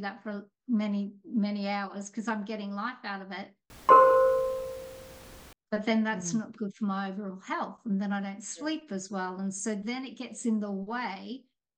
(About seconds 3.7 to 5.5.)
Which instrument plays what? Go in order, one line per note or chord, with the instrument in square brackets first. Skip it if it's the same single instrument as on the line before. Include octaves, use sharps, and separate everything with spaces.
[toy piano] A#4 C5 C6